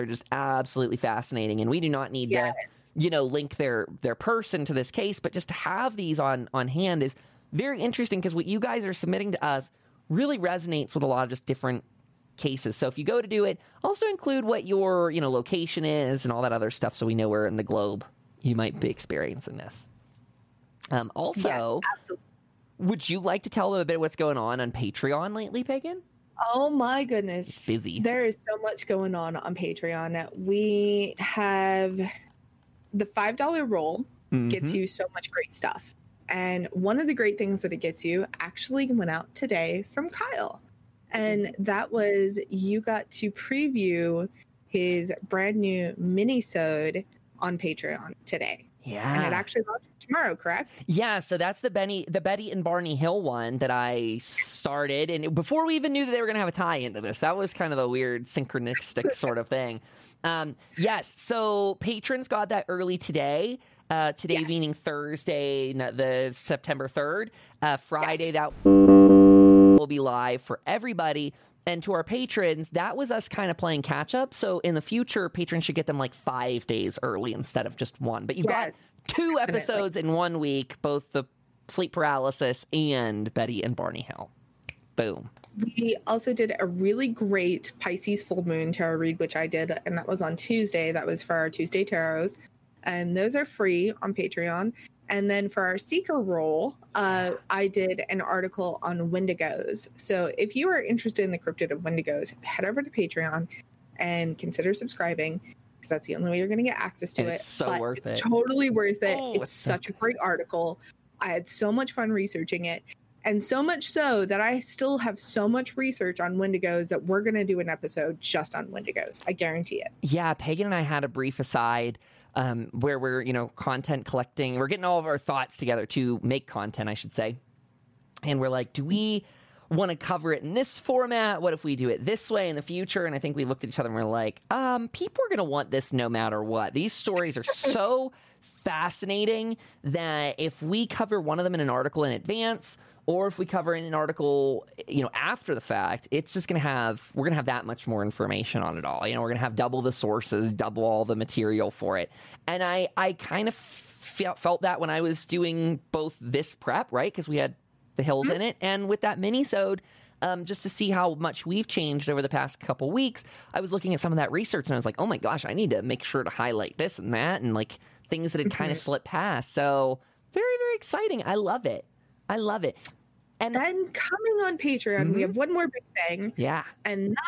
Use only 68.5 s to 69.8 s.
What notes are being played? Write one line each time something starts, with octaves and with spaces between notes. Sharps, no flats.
G2
G2
G2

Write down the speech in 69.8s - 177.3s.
will be live for everybody and to our patrons, that was us kind of playing catch up. So in the future, patrons should get them like five days early instead of just one. But you yes, got two definitely. episodes in one week, both the sleep paralysis and Betty and Barney Hill. Boom. We also did a really great Pisces full moon tarot read, which I did, and that was on Tuesday. That was for our Tuesday tarots. And those are free on Patreon. And then for our seeker role, uh, I did an article on Wendigos. So if you are interested in the cryptid of Wendigos, head over to Patreon and consider subscribing because that's the only way you're going to get access to and it. It's so but worth it's it. totally worth it. Oh, it's such a great article. I had so much fun researching it. And so much so that I still have so much research on Wendigos that we're going to do an episode just on Wendigos. I guarantee it. Yeah, Pagan and I had a brief aside um, where we're you know content collecting. We're getting all of our thoughts together to make content, I should say. And we're like, do we want to cover it in this format? What if we do it this way in the future? And I think we looked at each other and we're like, um, people are going to want this no matter what. These stories are so fascinating that if we cover one of them in an article in advance or if we cover in an article, you know, after the fact, it's just going to have we're going to have that much more information on it all. You know, we're going to have double the sources, double all the material for it. And I I kind of felt felt that when I was doing both this prep, right? Because we had the hills mm-hmm. in it, and with that mini sode. Um, just to see how much we've changed over the past couple weeks, I was looking at some of that research and I was like, oh my gosh, I need to make sure to highlight this and that and like things that had kind of mm-hmm. slipped past. So very, very exciting. I love it. I love it. And then coming on Patreon, mm-hmm. we have one more big thing. Yeah. And